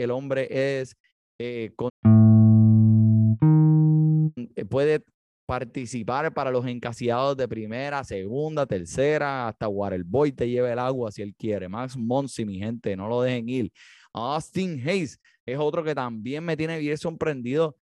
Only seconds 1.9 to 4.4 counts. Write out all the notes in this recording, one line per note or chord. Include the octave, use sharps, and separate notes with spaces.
A2
D#3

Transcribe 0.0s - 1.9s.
El hombre es, eh,